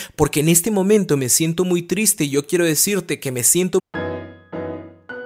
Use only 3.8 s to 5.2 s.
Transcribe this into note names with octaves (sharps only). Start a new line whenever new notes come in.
F#2 E3 B3 D#4 G#6
F#2 E3 B3 D#4
B3 F#6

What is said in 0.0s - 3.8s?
Porque en este momento me siento muy triste y yo quiero decirte que me siento